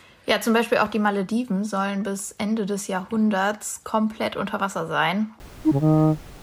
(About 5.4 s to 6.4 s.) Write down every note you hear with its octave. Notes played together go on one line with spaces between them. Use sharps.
D#4
C#3
D#3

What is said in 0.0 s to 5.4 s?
Ja, zum Beispiel auch die Malediven sollen bis Ende des Jahrhunderts komplett unter Wasser sein.